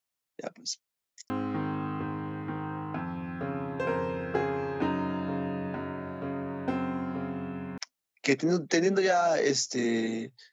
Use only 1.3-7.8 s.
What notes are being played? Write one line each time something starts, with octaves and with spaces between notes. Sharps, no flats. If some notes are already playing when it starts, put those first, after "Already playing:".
Already playing: G#2 C4
D#3
G#2
D#3
F2
C#3
C5
F2 A#4
C#3 G#4
F#2 D#4
C#3
F#2
C#3
F#2 C4
C#3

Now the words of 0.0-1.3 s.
Ya, pues,